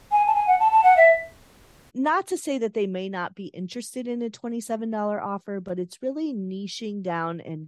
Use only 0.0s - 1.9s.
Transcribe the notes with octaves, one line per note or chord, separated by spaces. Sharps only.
G#5
A5
G#5
F#5
A5
A5
F#5
E5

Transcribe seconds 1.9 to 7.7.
not to say that they may not be interested in a $27 offer but it's really niching down and